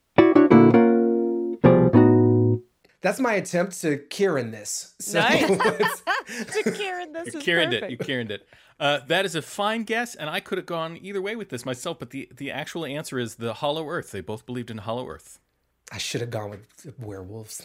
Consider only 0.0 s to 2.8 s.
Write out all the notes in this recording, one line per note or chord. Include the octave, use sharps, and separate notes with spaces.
E4 F#4 D5
D4 E4 F#4 C#5
A#2 D3 A#3 E4 F#4
A#3 C#4 F4 A#4 F#5
C2 B2 F3 G3 G#4 D5
A2 B3 D#4 F#4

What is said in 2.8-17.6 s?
that's my attempt to Kiran this. So Nice. To Kiran, this You is Kiraned it. You Kiraned it. Uh, that is a fine guess, and I could have gone either way with this myself. But the the actual answer is the Hollow Earth. They both believed in Hollow Earth. I should have gone with werewolves.